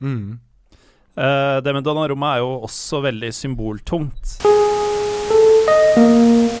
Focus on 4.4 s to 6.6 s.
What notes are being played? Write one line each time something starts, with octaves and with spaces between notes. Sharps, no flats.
G#4
A4
D#5
A#3